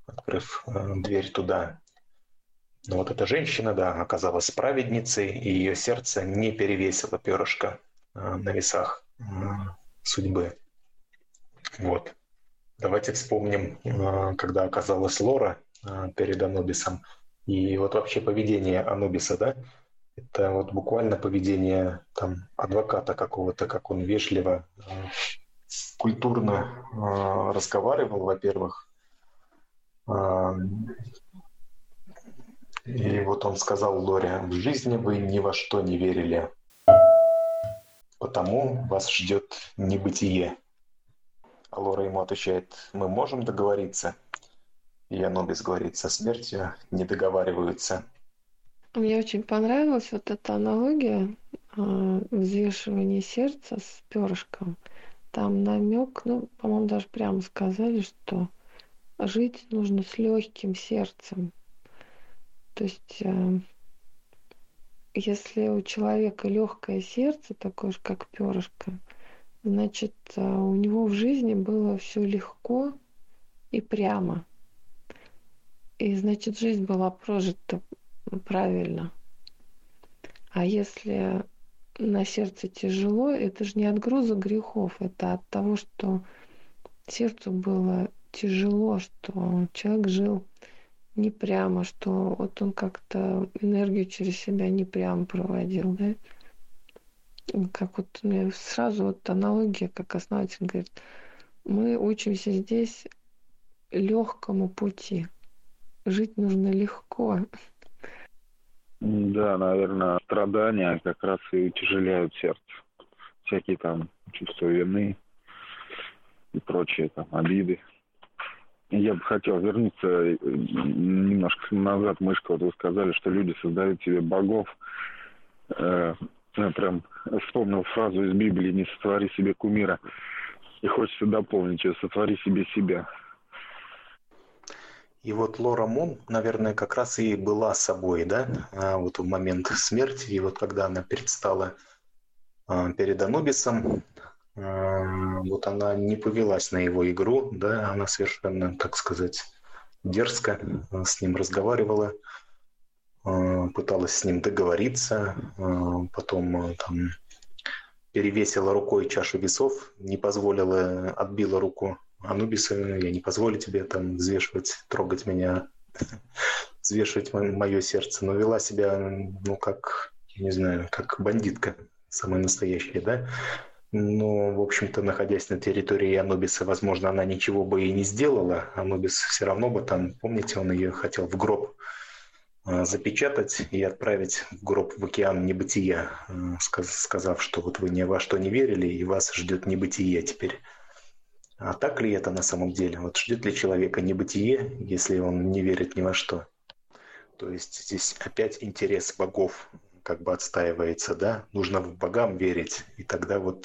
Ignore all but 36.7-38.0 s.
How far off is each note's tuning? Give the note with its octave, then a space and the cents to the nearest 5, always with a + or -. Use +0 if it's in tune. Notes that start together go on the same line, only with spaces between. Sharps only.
E5 -5